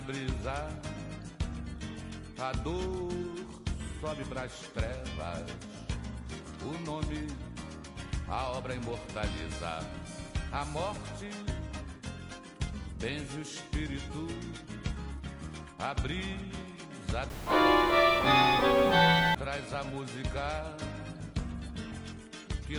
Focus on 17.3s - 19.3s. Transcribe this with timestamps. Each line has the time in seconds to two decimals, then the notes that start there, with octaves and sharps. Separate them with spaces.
17.47 D#4 F4 F#4 G#4 B4 D5
17.91 D5 E5 A#5 D6
18.23 C3 D4 F#4 G#4 D#6 A6
18.59 B3 C#4 G4 B4 C#5
18.90 E3 F#5 A5 G6 B6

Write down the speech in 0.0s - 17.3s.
brisa, a dor sobe pras trevas, o nome a obra imortaliza, a morte benze o espírito, a brisa